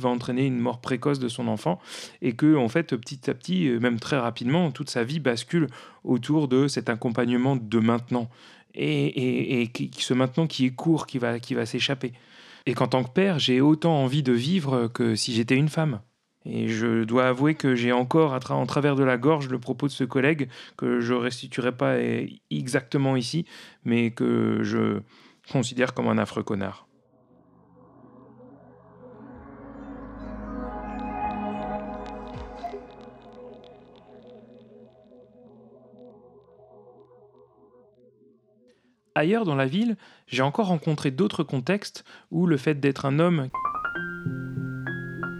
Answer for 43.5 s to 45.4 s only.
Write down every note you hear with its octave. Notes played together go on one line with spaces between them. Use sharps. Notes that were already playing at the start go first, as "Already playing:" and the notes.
C6
D6
D#6
F6
F3 G6
C3
C3
F3 G#6
F3
F6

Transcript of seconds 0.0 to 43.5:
va entraîner une mort précoce de son enfant et que en fait petit à petit, euh, même très rapidement, toute sa vie bascule autour de cet accompagnement de maintenant et, et, ce maintenant qui est court, qui va, qui va s'échapper. Et qu'en tant que père, j'ai autant envie de vivre que si j'étais une femme. Et je dois avouer que j'ai encore en travers de la gorge le propos de ce collègue que je restituerai pas exactement ici, mais que je, considère comme un affreux connard. Ailleurs dans la ville, j'ai encore rencontré d'autres contextes où le fait d'être un homme